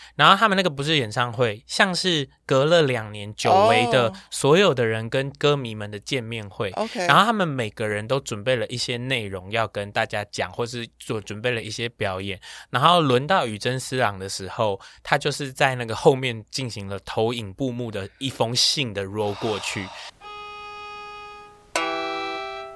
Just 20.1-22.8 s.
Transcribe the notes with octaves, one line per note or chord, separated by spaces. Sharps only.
G#4
E3 G4 E5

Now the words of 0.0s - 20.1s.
然后他们那个不是演唱会，像是隔了两年久违的所有的人跟歌迷们的见面会。OK，然后他们每个人都准备了一些内容要跟大家讲，或是做准备了一些表演。然后轮到宇真司朗的时候，他就是在那个后面进行了投影布幕的一封信的 roll 过去，